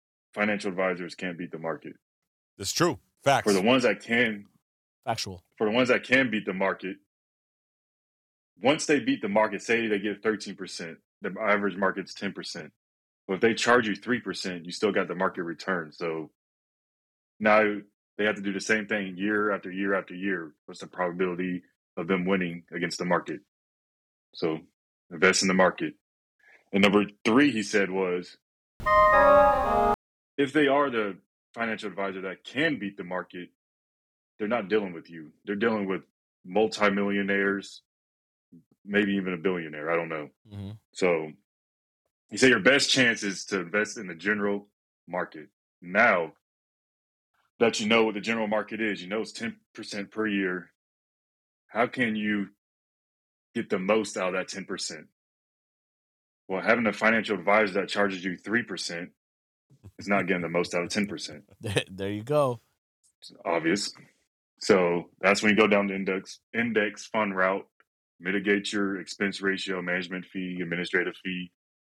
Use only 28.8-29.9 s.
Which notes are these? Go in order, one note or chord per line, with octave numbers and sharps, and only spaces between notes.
D#5 C6
G3 C#4 C#5 D#6
C4
G#3 A#3 G#4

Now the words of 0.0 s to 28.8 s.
financial advisors can't beat the market. That's true. Facts. For the ones that can, Factual. for the ones that can beat the market, once they beat the market, say they get 13%, the average market's 10%. But if they charge you 3%, you still got the market return. So now they have to do the same thing year after year after year. What's the probability of them winning against the market? So invest in the market. And number three, he said, was